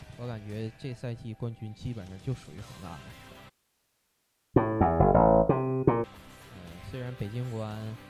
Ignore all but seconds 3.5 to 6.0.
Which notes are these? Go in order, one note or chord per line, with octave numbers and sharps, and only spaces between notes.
A2
E2
F#1
A1
C3
A#2